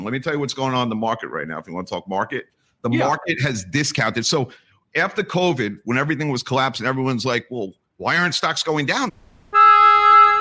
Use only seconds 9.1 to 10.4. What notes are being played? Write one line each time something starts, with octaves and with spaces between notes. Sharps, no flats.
G#4 E6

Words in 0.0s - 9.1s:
Let me tell you what's going on in the market right now. If you want to talk market, the Yeah. market has discounted. So after COVID, when everything was collapsing, everyone's like, "Well, why aren't stocks going down?